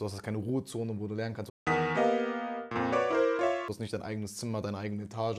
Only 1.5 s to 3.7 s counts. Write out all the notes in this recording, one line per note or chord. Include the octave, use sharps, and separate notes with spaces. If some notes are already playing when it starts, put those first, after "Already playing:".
E2 D#3 F#5 D#6 B6
A#3 B3 G4 D#5 F5
F2 A#2
F#4 B4 C#5 D5 D6
E4 A#4 C5
F4 C#5 E5